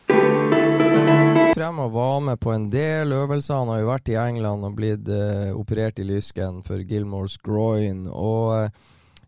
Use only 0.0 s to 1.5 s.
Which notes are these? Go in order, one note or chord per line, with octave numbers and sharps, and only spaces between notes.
D3 A3 G4 B4
D2 E4 A4
E4 A4
D3 A3
E4 A4
E4 A4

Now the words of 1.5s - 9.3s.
frem og var med på en del øvelser. Han har jo vært i England og blitt eh, operert i lysken for Gilmores groin. Og eh,